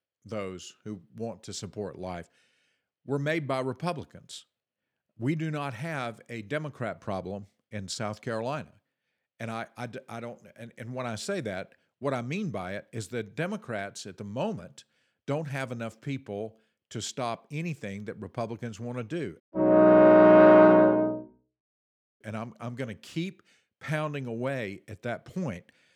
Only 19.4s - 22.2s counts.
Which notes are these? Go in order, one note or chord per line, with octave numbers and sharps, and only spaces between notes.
B1 F#3 G#3 C#4 D#4